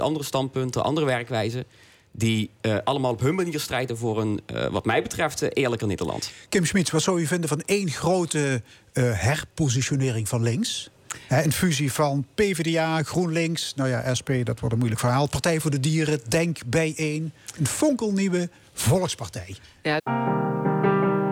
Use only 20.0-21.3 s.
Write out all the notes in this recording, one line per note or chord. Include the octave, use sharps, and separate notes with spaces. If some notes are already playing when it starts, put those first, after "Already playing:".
C3 A#3 A#4
D#3 G3
C3
D#3 G3
C3 G3 G4
D#3 G3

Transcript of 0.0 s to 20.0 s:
andere standpunten, andere werkwijzen. Die eh, allemaal op hun manier strijden voor een, eh, wat mij betreft, eh, eerlijker Nederland. Kim Schmid, wat zou u vinden van één grote eh, herpositionering van links? Hè, een fusie van PvdA, GroenLinks, nou ja, SP, dat wordt een moeilijk verhaal. Partij voor de Dieren, Denk, Bijeen. Een fonkelnieuwe volkspartij. Ja,